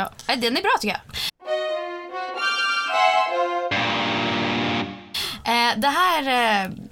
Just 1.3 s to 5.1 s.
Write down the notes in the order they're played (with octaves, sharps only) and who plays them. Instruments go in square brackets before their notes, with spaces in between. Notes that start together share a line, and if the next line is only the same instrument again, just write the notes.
[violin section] F#4 D#5
F4
F#4 C5
D6 F6 G6
E5 F#5 G#5 C6 E6
F4 C5
[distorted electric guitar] G2 A#2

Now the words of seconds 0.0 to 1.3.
Ja. Den är bra tycker